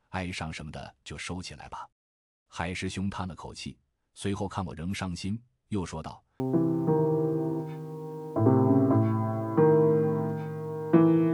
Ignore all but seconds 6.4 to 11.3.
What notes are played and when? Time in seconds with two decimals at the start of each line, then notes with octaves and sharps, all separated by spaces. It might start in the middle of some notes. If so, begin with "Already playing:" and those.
Already playing: C3
6.53 E3
6.87 D#3
8.36 A2
8.46 C3
8.67 C#3
8.91 A2
9.57 D#3
10.93 E3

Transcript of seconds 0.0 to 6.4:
哀伤什么的就收起来吧。海师兄叹了口气，随后看我仍伤心，又说道